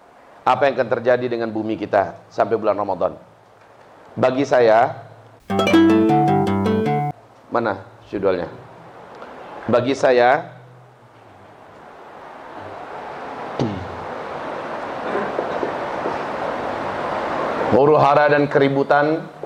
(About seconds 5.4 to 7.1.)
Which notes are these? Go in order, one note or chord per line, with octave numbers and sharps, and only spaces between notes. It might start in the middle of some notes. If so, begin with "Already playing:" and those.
G2
E5
D5
G2 E4 E5
A3
D3
G2
G2
A3
D3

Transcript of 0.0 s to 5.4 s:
Apa yang akan terjadi dengan bumi kita sampai bulan Ramadan. Bagi saya,